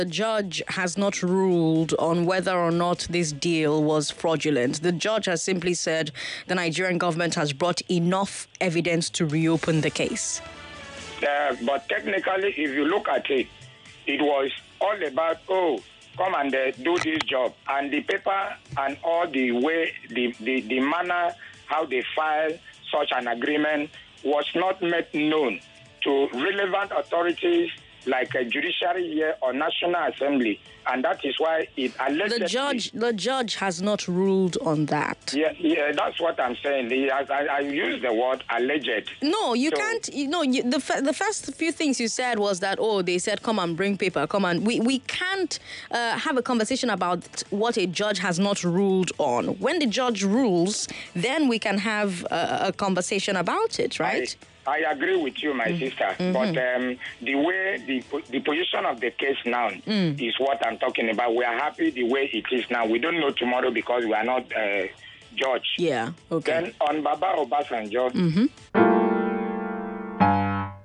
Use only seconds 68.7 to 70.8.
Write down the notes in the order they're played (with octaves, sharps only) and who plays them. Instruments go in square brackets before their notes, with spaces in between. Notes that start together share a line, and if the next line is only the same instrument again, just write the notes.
[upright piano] G3 A3 A#3 E4 F4
G2 F5 G#5